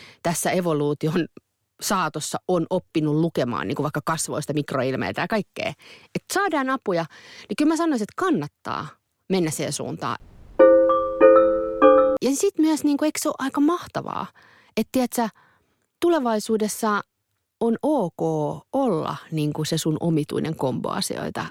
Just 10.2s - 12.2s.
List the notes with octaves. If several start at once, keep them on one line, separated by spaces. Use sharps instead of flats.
E4 G#4 C5
D6
E4 A4 C5
E6
D4 A4 C5 D6
E6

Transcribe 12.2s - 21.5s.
Ja sitten myös, niin kuin, eikö se ole aika mahtavaa, että tiedätkö, tulevaisuudessa on ok olla niin kuin se sun omituinen kombo asioita.